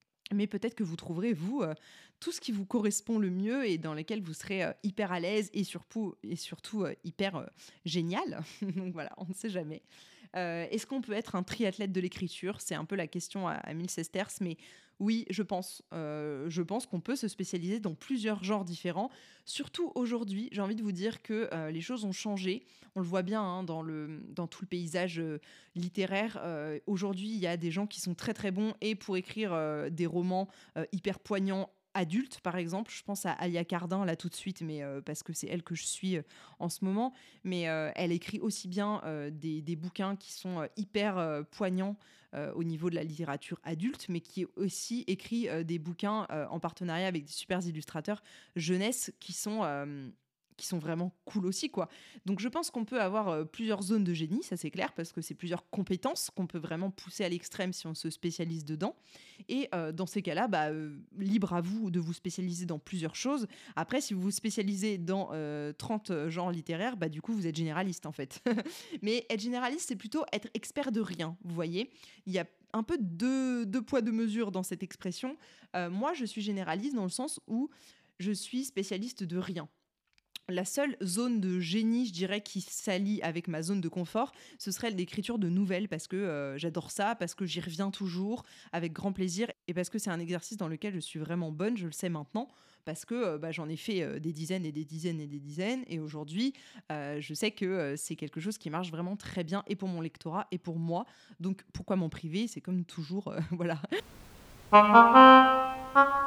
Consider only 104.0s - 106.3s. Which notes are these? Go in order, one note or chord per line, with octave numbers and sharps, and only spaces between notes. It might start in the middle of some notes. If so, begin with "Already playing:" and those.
G#3
A#3
C4
C#4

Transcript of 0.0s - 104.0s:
mais peut-être que vous trouverez, vous, euh, tout ce qui vous correspond le mieux et dans lequel vous serez euh, hyper à l'aise et surtout, euh, hyper génial. Donc voilà, on ne sait jamais. Est-ce qu'on peut être un triathlète de l'écriture? C'est un peu la question à, à mais oui, je pense. Je pense qu'on peut se spécialiser dans plusieurs genres différents. Surtout aujourd'hui, j'ai envie de vous dire que les choses ont changé. On le voit bien hein, dans, le, dans tout le paysage littéraire. aujourd'hui, il y a des gens qui sont très très bons et pour écrire des romans hyper poignants adulte, par exemple. Je pense à Alia Cardin, là, tout de suite, mais euh, parce que c'est elle que je suis euh, en ce moment. Mais euh, elle écrit aussi bien des, des, bouquins qui sont hyper poignants au niveau de la littérature adulte, mais qui aussi écrit des bouquins en partenariat avec des super illustrateurs jeunesse qui sont qui sont vraiment cool aussi quoi. Donc je pense qu'on peut avoir euh, plusieurs zones de génie, ça c'est clair parce que c'est plusieurs compétences qu'on peut vraiment pousser à l'extrême si on se spécialise dedans. Et euh, dans ces cas-là, bah, euh, libre à vous de vous spécialiser dans plusieurs choses. Après, si vous vous spécialisez dans 30 genres littéraires, bah du coup vous êtes généraliste en fait. Mais être généraliste, c'est plutôt être expert de rien. Vous voyez, il y a un peu deux, deux poids deux mesures dans cette expression. moi, je suis généraliste dans le sens où je suis spécialiste de rien. La seule zone de génie, je dirais, qui s'allie avec ma zone de confort, ce serait l'écriture de nouvelles, parce que euh, j'adore ça, parce que j'y reviens toujours avec grand plaisir, et parce que c'est un exercice dans lequel je suis vraiment bonne, je le sais maintenant, parce que euh, bah, j'en ai fait euh, des dizaines et des dizaines et des dizaines, et aujourd'hui, je sais que c'est quelque chose qui marche vraiment très bien, et pour mon lectorat, et pour moi. Donc pourquoi m'en priver? C'est comme toujours, voilà,